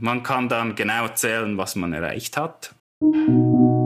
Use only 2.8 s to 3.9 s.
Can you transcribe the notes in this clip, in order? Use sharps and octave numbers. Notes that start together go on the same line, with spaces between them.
D#4
B2
B2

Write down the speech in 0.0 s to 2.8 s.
Man kann dann genau zählen, was man erreicht hat.